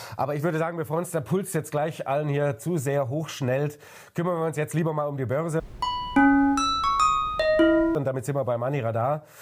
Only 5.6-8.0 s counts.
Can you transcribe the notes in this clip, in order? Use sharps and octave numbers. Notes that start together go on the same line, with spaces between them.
B5
C#4
E6
C#6
D#6
D#5
E4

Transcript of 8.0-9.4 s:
Und damit sind wir bei Money Radar,